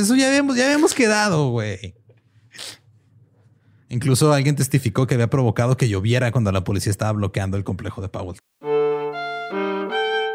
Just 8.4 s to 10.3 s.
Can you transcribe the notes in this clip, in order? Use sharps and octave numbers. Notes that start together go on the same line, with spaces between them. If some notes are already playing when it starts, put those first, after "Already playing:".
D3 A4
F5
G3 D#4
A4 G5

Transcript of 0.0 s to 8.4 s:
Eso ya habíamos, ya habíamos quedado, güey. Incluso alguien testificó que había provocado que lloviera cuando la policía estaba bloqueando el complejo de Powell.